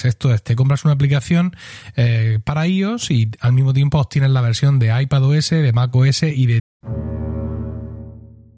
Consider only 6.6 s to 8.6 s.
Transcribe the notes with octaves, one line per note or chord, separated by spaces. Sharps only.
D#2 A2